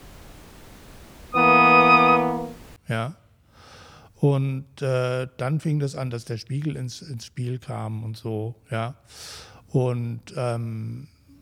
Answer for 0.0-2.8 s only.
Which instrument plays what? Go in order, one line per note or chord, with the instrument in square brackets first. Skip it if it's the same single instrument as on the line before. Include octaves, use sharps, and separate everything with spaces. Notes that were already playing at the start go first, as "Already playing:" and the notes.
[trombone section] E3 A#3 B3 [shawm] D#6